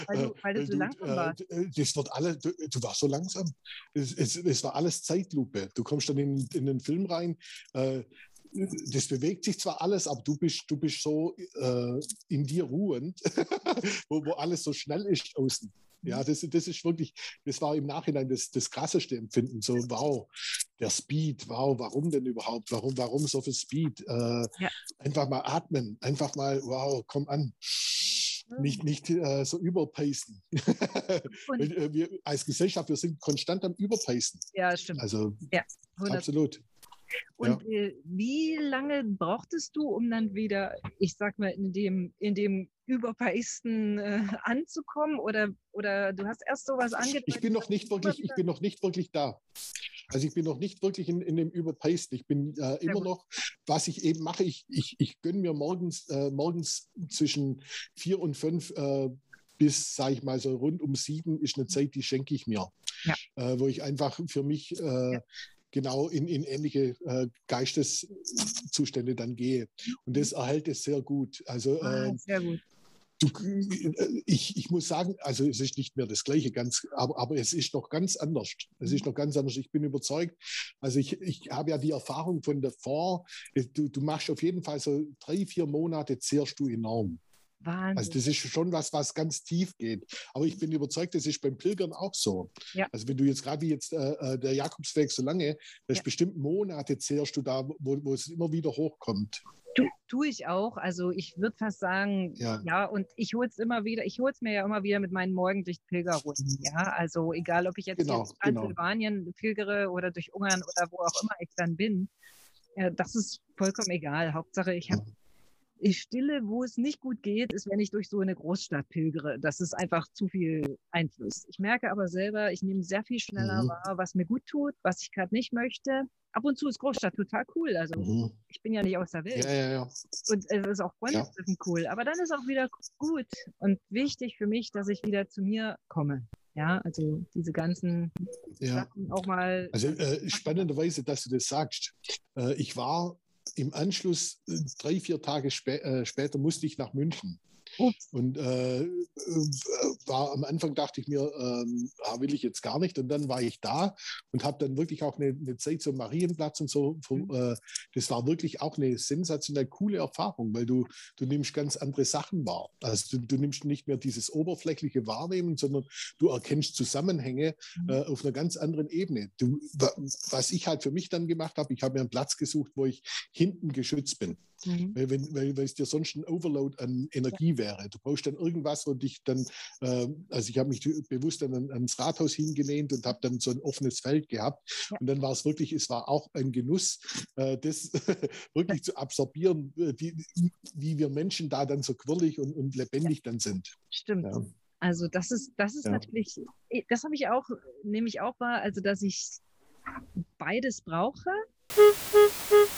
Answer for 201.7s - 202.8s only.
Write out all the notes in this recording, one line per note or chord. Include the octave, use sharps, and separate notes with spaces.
G#4
G#4
G#4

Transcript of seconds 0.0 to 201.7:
du, weil du so langsam äh, warst. Das wird alle, du, du warst so langsam. Es, es, es, war alles Zeitlupe. Du kommst dann in, in den Film rein. Äh, das bewegt sich zwar alles, aber du bist, du bist so äh, in dir ruhend, wo, wo alles so schnell ist außen. Ja, das, das ist wirklich, das war im Nachhinein das, das krasseste Empfinden. So, wow, der Speed, wow, warum denn überhaupt? Warum, warum so viel Speed? Äh, ja. Einfach mal atmen, einfach mal, wow, komm an. Nicht, nicht äh, so überpacen. Wir als Gesellschaft, wir sind konstant am Überpacen. Ja, stimmt. Also, ja, absolut. Und ja. äh, wie lange brauchtest du, um dann wieder, ich sag mal, in dem, in dem Überpeisten äh, anzukommen? Oder, oder du hast erst sowas angedeutet? Ich bin noch nicht wirklich, ich bin noch nicht wirklich da. Also ich bin noch nicht wirklich in, in dem Überpaced. Ich bin äh, immer noch, was ich eben mache, ich, ich, ich gönne mir morgens, äh, morgens zwischen vier und fünf äh, bis, sage ich mal, so rund um sieben ist eine Zeit, die schenke ich mir. Ja. Äh, wo ich einfach für mich äh, ja genau in, in ähnliche äh, Geisteszustände dann gehe. Und das erhält es sehr gut. Also ah, ähm, sehr gut. Du, äh, ich, ich muss sagen, also es ist nicht mehr das Gleiche, ganz, aber, aber es ist noch ganz anders. Es ist noch ganz anders. Ich bin überzeugt. Also ich, ich habe ja die Erfahrung von davor. Du, du machst auf jeden Fall so drei, vier Monate zehrst du enorm. Wahnsinn. Also das ist schon was, was ganz tief geht. Aber ich bin überzeugt, das ist beim Pilgern auch so. Ja. Also wenn du jetzt gerade wie jetzt äh, äh der Jakobsweg so lange, das ja. bestimmt Monate zehrst du da, wo, wo es immer wieder hochkommt. Du, tue ich auch. Also ich würde fast sagen, ja, ja und ich hole es immer wieder, ich hole es mir ja immer wieder mit meinen Morgenlicht-Pilgerrunden. Ja, also egal, ob ich jetzt genau, durch genau. Transsilvanien pilgere oder durch Ungarn oder wo auch immer ich dann bin, ja, das ist vollkommen egal. Hauptsache, ich habe ich stille, wo es nicht gut geht, ist, wenn ich durch so eine Großstadt pilgere. Das ist einfach zu viel Einfluss. Ich merke aber selber, ich nehme sehr viel schneller mhm. wahr, was mir gut tut, was ich gerade nicht möchte. Ab und zu ist Großstadt total cool. Also mhm. ich bin ja nicht aus der Welt. Ja, ja, ja. Und es ist auch Freundestreffen ja. cool. Aber dann ist auch wieder gut und wichtig für mich, dass ich wieder zu mir komme. Ja, also diese ganzen ja. Sachen auch mal. Also äh, spannenderweise, dass du das sagst. Äh, ich war im Anschluss, äh, drei, vier Tage spä äh, später, musste ich nach München. Und äh, äh, war am Anfang dachte ich mir, ah, will ich jetzt gar nicht. Und dann war ich da und habe dann wirklich auch eine, eine, Zeit zum Marienplatz und so. Mhm. Äh, das war wirklich auch eine sensationell coole Erfahrung, weil du, du nimmst ganz andere Sachen wahr. Also du, du nimmst nicht mehr dieses oberflächliche Wahrnehmen, sondern du erkennst Zusammenhänge mhm. äh, auf einer ganz anderen Ebene. Du, was ich halt für mich dann gemacht habe, ich habe mir einen Platz gesucht, wo ich hinten geschützt bin. Mhm. Weil, wenn, weil, weil es dir sonst ein Overload an Energie wäre. Du brauchst dann irgendwas, wo dich dann, äh, also ich habe mich bewusst dann ans Rathaus hingelehnt und habe dann so ein offenes Feld gehabt. Ja. Und dann war es wirklich, es war auch ein Genuss, äh, das wirklich zu absorbieren, äh, wie, wie wir Menschen da dann so quirlig und, und lebendig ja. dann sind. Stimmt. Ja. Also das ist, das ist natürlich, das habe ich auch, nehme ich auch wahr, also dass ich beides brauche